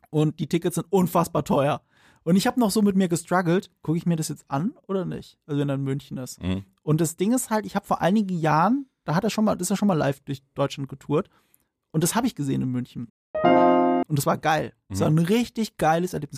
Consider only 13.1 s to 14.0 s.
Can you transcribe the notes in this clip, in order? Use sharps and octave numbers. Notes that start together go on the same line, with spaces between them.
D#5
F3 C4 D#4 F5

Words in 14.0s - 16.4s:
Und das war geil. Das war ein richtig geiles Erlebnis.